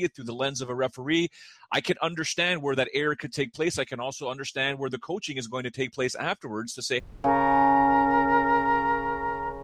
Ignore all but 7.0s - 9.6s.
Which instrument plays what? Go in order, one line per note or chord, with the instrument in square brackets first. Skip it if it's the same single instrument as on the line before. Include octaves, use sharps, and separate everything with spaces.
[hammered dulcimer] C#3 [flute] A#4